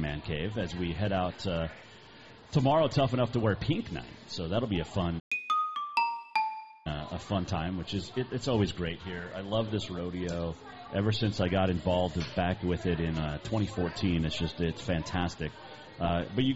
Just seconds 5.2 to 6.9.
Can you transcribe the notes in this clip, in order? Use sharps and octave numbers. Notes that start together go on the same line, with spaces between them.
D#7
D#6
D6
A#5
A5